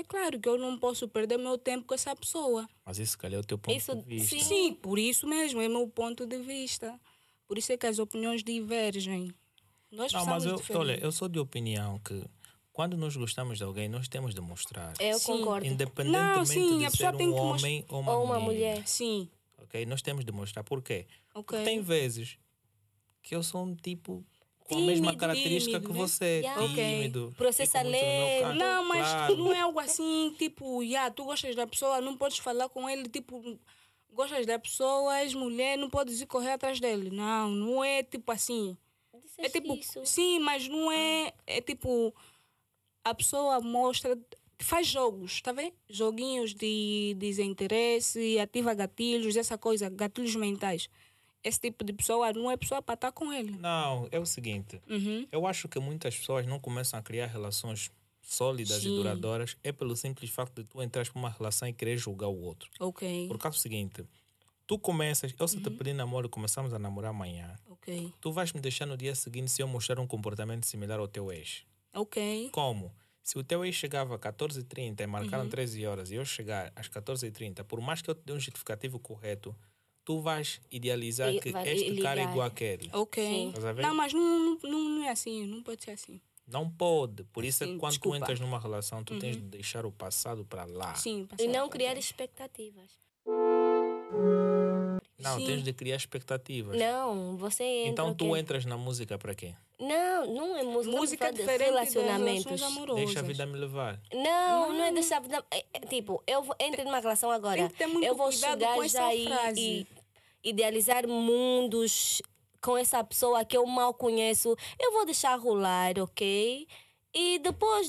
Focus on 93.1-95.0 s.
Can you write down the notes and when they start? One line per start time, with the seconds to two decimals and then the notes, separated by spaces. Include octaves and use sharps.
93.27 B3 F4 A4
94.14 F#3 G#4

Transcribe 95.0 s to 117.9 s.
Não, Sim. tens de criar expectativas. Não, você entra. então tu quê? entras na música para quê? Não, não é música. Música é de diferente relacionamentos. amorosas. Deixa a vida me levar. Não, não é deixar a vida. é- é Tipo, eu vou, entro numa relação agora. Tem que ter muito eu vou cuidado chegar com essa já e, frase. e idealizar mundos com essa pessoa que eu mal conheço. Eu vou deixar rolar, ok? E depois